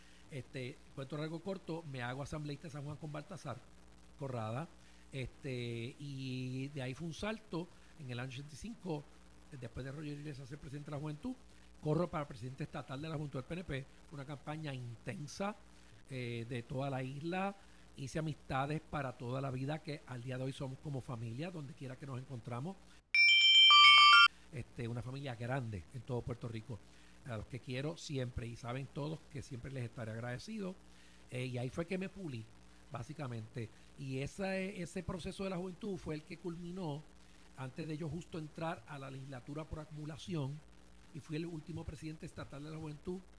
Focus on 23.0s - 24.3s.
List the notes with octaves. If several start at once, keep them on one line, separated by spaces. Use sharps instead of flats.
D7
G7
G7
G7
D6
C#7
D6
F6